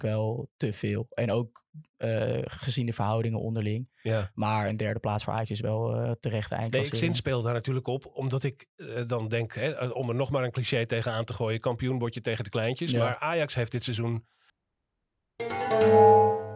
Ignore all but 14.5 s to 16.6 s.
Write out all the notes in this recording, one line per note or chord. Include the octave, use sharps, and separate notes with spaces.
A#3
G2
B3
A3
G#2